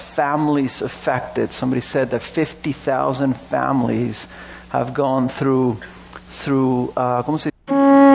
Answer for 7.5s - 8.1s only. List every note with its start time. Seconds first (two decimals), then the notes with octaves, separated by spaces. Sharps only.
7.73 C#4